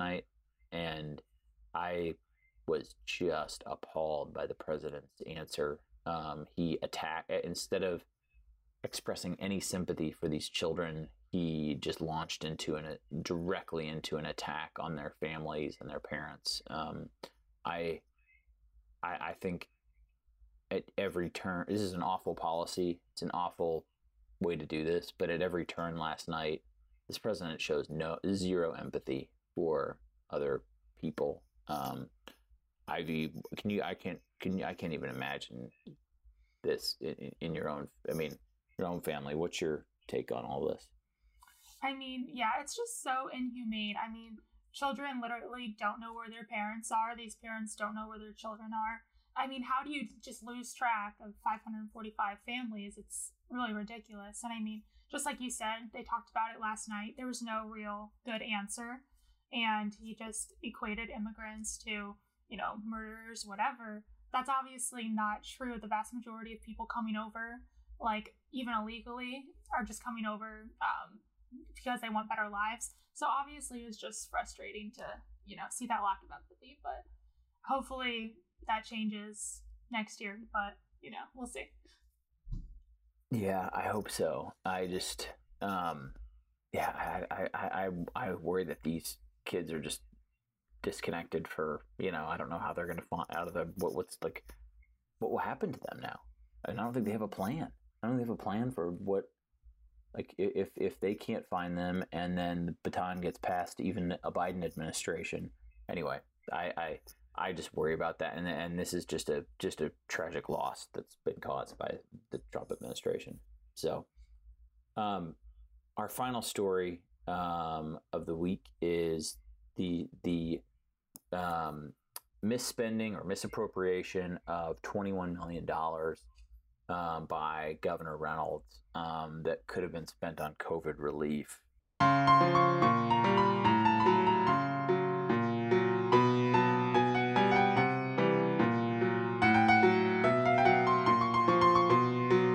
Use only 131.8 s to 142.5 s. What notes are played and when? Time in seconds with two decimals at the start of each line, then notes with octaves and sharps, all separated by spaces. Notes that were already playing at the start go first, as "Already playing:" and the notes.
132.00 C#3 C6
132.27 C6
132.41 F3
132.55 C#6
132.82 A#2 C#6
133.10 A#5
133.24 G3
133.37 B5
133.64 A2 A#5
133.85 A5
134.00 B5
134.06 F#3 A#5
134.27 A#5
134.47 C#3 C6
134.89 F#3
135.29 A#2
135.71 F#3
136.12 B2 B5
136.54 F#3 A5
136.94 B2 G#5
137.15 F#5
137.36 G3 G#5
137.51 F#5
137.56 G5
137.76 C3 F#5
138.18 E3 G3
138.59 A#2
139.01 F#3
139.42 A2 F#5
139.54 G5
139.68 F#5
139.83 F#3
140.24 B2 E5
140.45 F5
140.58 G5
140.65 F#3 F#5
140.87 C6
141.06 A#2 C6
141.21 C#6
141.34 C6
141.48 F3 C#6
141.61 C6
141.75 C#6
141.90 B2 C6
142.31 F#3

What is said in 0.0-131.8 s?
night, and I was just appalled by the president's answer. Um, he attacked instead of expressing any sympathy for these children he just launched into an directly into an attack on their families and their parents. Um, I, I, I think at every turn, this is an awful policy. It's an awful way to do this. But at every turn last night, this president shows no zero empathy for other people. Um, I can you I can't can you I can't even imagine this in, in your own I mean your own family. What's your take on all this? I mean, yeah, it's just so inhumane. I mean, children literally don't know where their parents are. These parents don't know where their children are. I mean, how do you just lose track of 545 families? It's really ridiculous. And I mean, just like you said, they talked about it last night. There was no real good answer. And he just equated immigrants to, you know, murderers, whatever. That's obviously not true. The vast majority of people coming over, like even illegally, are just coming over um, because they want better lives. So obviously, it was just frustrating to you know see that lack of empathy. But hopefully, that changes next year. But you know, we'll see. Yeah, I hope so. I just, um, yeah, I, I, I, I worry that these kids are just disconnected for you know I don't know how they're going to fall out of the what what's like what will happen to them now. And I don't think they have a plan. I don't think they have a plan for what like if if they can't find them, and then the baton gets passed even a Biden administration. Anyway, I I, I just worry about that, and and this is just a just a tragic loss that's been caused by the Trump administration. So, um, our final story um, of the week is the the um, misspending or misappropriation of twenty one million dollars um, by Governor Reynolds um, that could have been spent on COVID relief